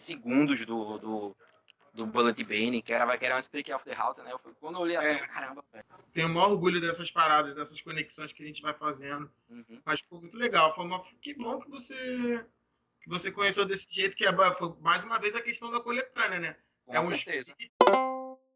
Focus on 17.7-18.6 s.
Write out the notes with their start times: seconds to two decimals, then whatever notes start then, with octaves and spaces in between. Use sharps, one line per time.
17.81 B4
17.87 G3
17.93 C4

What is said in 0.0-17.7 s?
segundos do, do, do Bullet Bane, que era, que era antes Take Off the Halter, né? Eu fui, quando eu olhei assim, é. caramba, velho. Tenho o maior orgulho dessas paradas, dessas conexões que a gente vai fazendo. Uhum. Mas ficou muito legal. Foi uma... Que bom que você que você conheceu desse jeito, que é, foi mais uma vez a questão da coletânea, né? Com é um certeza.